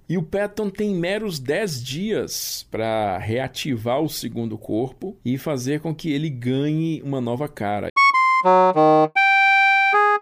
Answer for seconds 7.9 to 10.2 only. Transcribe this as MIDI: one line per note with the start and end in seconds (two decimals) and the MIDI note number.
7.97 8.10 85
8.14 8.40 84
8.45 8.70 54
8.75 9.04 51
9.16 9.93 79
9.93 10.16 68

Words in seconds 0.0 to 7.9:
E o Patton tem meros 10 dias para reativar o segundo corpo e fazer com que ele ganhe uma nova cara.